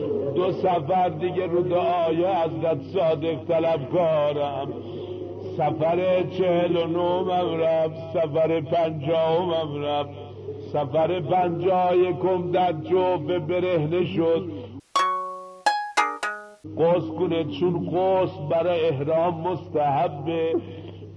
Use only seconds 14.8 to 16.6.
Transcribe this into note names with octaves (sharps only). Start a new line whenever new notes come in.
F#3 C#6
G#5
D4 G#4 A#4
G#3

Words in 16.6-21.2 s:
قص کنه چون قص برای احرام مستحبه